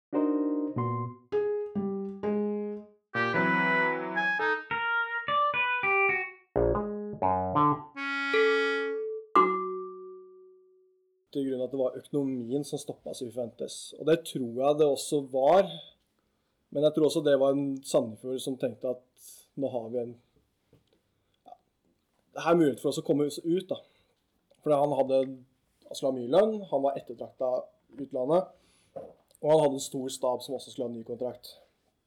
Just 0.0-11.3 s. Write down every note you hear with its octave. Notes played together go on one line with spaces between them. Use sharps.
D4 D#4 F#4 A#4 C5 D#5
A#2 B3 F#4 C6
G#4
G3
G#3
A#2 G4
E3 F#3 C4 B4
G#5
D#4 A4
A#4
D5
B4
G4
F#4
A#1
G#3
F#2
D3
C#4
A4
F#4 D6